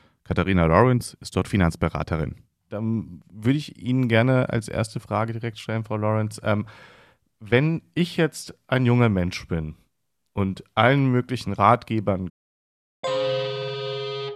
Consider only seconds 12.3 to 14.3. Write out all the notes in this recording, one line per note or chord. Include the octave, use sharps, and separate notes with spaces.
G#4 C5 F5